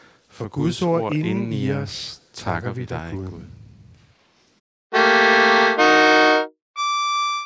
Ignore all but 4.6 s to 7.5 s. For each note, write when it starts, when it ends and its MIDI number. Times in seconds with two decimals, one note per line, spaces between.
4.95 5.72 57
4.95 5.72 58
4.95 5.72 67
5.79 6.39 63
5.79 6.39 66
5.79 6.39 70
6.78 7.42 86